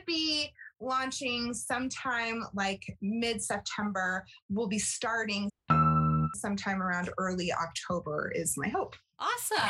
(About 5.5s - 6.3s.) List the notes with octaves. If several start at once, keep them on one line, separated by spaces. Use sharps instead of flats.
D#2 E6